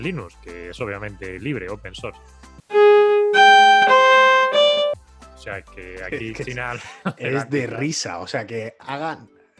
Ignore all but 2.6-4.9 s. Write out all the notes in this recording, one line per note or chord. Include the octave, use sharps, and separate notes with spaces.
G#4
G5
C5
D5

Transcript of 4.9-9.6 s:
O sea que aquí que China... Es de risa, o sea, que hagan...